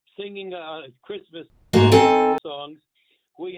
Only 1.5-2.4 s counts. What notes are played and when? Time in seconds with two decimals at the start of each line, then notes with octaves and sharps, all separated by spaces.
1.73 G#2 A3 A#3 F#4
1.92 D#3 C4 A4 G#5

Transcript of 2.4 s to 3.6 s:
songs. We